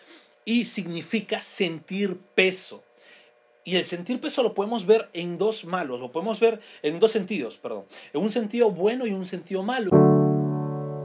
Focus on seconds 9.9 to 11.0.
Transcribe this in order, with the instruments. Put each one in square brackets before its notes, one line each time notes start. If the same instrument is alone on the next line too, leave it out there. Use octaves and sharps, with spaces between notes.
[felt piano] D3 F#3 A3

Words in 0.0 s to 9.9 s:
y significa sentir peso. Y el sentir peso lo podemos ver en dos malos, lo podemos ver en dos sentidos, perdón. En un sentido bueno y un sentido malo.